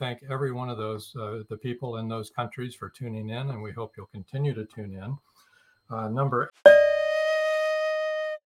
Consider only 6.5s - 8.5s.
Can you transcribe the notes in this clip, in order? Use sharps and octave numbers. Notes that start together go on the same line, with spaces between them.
D5 D#5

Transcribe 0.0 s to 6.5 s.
thank every one of those, uh, the people in those countries for tuning in, and we hope you'll continue to tune in. Uh, number